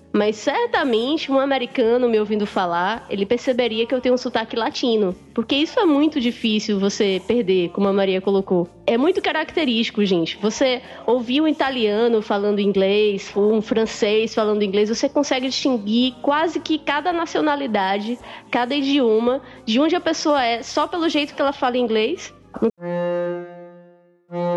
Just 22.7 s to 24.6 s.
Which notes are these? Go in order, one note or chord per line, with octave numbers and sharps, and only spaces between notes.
F3
F3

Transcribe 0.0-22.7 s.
mas certamente um americano me ouvindo falar, ele perceberia que eu tenho um sotaque latino. Porque isso é muito difícil você perder, como a Maria colocou. É muito característico, gente. Você ouvir um italiano falando inglês, ou um francês falando inglês, você consegue distinguir quase que cada nacionalidade, cada idioma, de onde a pessoa é, só pelo jeito que ela fala inglês não